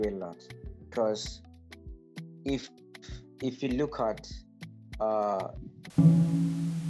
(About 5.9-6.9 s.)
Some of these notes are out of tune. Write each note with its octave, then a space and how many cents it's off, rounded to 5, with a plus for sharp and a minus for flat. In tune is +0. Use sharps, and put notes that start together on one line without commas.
E3 +10 C#4 +5